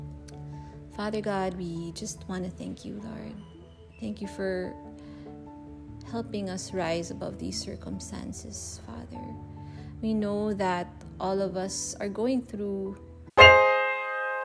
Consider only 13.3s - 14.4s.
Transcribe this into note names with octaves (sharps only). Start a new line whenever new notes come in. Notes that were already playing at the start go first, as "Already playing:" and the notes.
G#4 C5 D#5 C7 F7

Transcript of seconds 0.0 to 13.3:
Father God, we just want to thank you, Lord. Thank you for helping us rise above these circumstances, Father. We know that all of us are going through